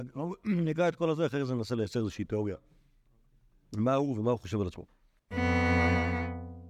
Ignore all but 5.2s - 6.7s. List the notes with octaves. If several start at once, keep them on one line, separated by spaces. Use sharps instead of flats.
F2 B3